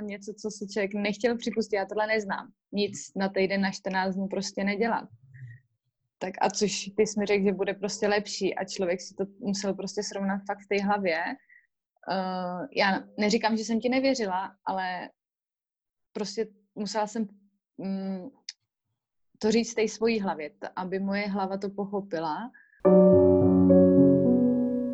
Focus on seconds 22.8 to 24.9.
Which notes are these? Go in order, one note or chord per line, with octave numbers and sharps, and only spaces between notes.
F#3 D5
F#2
F#2
F#3 C#5
C#3
B3
B3